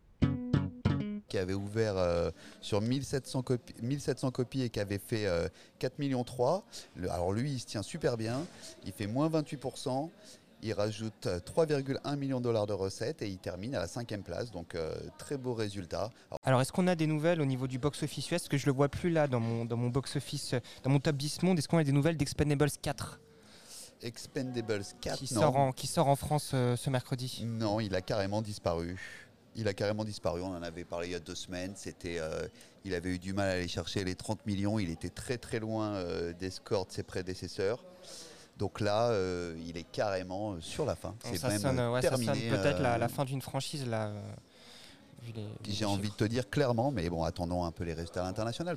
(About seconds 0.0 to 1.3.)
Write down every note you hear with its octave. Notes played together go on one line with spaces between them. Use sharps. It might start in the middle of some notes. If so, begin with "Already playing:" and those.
F#2 C#3 B3
F#2 C#3
F#2 C#3 A#3
G#3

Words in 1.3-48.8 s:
qui avait ouvert euh, sur 1700 copies, 1700 copies et qui avait fait euh, 4 millions 3. Le- alors lui, il se tient super bien. Il fait moins 28%. Il rajoute euh, 3,1 millions de dollars de recettes et il termine à la cinquième place. Donc euh, très beau résultat. Alors, est-ce qu'on a des nouvelles au niveau du box-office US? Parce que je le vois plus là dans mon, dans mon box-office, euh, dans mon top 10 monde. Est-ce qu'on a des nouvelles d'Expendables 4 Expendables 4, qui non. sort, en, qui sort en France euh, ce mercredi Non, il a carrément disparu. Il a carrément disparu. On en avait parlé il y a deux semaines. C'était, euh, il avait eu du mal à aller chercher les 30 millions. Il était très très loin euh, des scores de ses prédécesseurs. Donc là, il est carrément sur la fin. C'est ça même sonne, ouais, ça terminé. sonne peut-être la, la fin d'une franchise là. euh, vu les- les J'ai envie de te dire clairement, mais bon, attendons un peu les résultats à l'international.